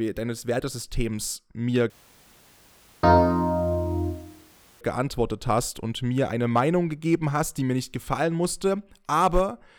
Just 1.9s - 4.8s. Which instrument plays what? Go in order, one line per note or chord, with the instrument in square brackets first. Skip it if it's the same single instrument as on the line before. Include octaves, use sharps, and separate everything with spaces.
[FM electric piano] F2 D#4 F4